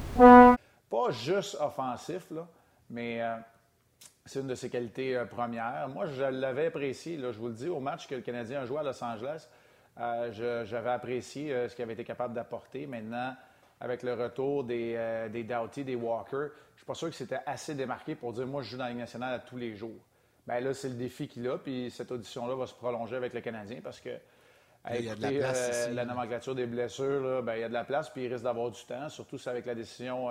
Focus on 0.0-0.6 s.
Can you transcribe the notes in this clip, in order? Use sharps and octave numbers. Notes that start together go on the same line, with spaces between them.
B3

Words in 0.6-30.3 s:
Pas juste offensif, là, mais euh, c'est une de ses qualités euh, premières. Moi, je l'avais apprécié, je vous le dis, au match que le Canadien a joué à Los Angeles. euh, J'avais apprécié euh, ce qu'il avait été capable d'apporter. Maintenant, avec le retour des, euh, des Doughty, des Walker, je suis pas sûr que c'était assez démarqué pour dire moi, je joue dans la Ligue nationale à tous les jours. Ben là, c'est le défi qu'il a, puis cette audition-là va se prolonger avec le Canadien parce que. Il y a de la écoutez, place euh, la nomenclature des blessures, là, ben, il y a de la place, puis il risque d'avoir du temps, surtout avec la décision